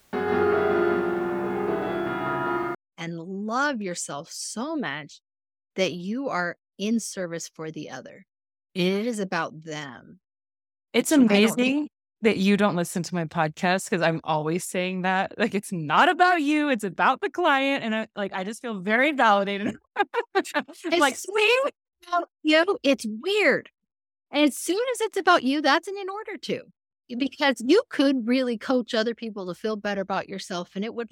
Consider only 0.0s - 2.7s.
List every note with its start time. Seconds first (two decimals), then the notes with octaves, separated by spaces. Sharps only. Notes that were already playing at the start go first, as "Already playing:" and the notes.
0.13 F#2 F#4 G#4
0.28 G#4
0.32 F#2 F4 G4
0.52 G1 E4 F#4
0.71 F3 F4
0.91 F#3
1.10 C2
1.29 C2
1.44 C2 G#4
1.55 G4
1.67 E3 E4 F#4
1.82 E4
1.87 E3 F4
2.06 C#3
2.20 E4
2.26 C#3 F4
2.46 C#2 F4